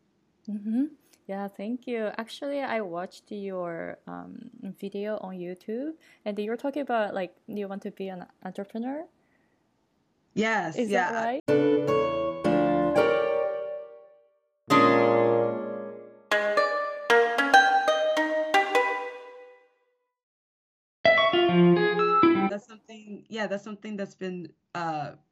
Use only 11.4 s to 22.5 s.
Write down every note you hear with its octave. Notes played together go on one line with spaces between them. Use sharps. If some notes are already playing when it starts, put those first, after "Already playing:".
C#3 D4 A4 B4
E2 C#5
D2 F3 D4 F4
G4 G#4 A#4 C#5 D5 G5
A#2 G#3 C#4 D4
G#3
D5
A#3
C#4
G5
D#5
D#4
G4
B4
E5
C#6
F4
F3
G#4
E6
E4
G3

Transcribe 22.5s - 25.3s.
that's something. Yeah, that's something that's been uh,